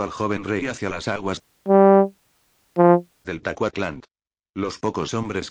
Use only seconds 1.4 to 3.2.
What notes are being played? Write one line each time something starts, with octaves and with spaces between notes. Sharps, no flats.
G3
F3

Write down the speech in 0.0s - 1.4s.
al joven rey hacia las aguas